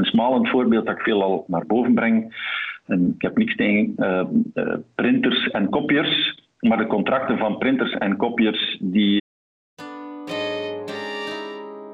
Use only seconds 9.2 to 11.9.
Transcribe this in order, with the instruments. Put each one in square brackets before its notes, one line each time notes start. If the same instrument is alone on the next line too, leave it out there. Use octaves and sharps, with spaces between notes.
[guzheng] B3 D4
[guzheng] G#2 F#3 G#3 [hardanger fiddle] A4 D#5
[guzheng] G#3 C#4 G4 [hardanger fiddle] D5 A#5
[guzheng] D#4 E4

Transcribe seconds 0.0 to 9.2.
smalend voorbeeld dat ik veel al naar boven breng, en ik heb niks tegen uh, uh, printers en kopiërs, maar de contracten van printers en kopiërs, die,